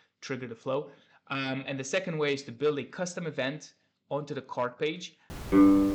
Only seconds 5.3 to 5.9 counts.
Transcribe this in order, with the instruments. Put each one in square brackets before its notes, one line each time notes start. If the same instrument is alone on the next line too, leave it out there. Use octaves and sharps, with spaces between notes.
[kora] G2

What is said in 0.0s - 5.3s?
trigger the flow. Um, and the second way is to build a custom event onto the cart page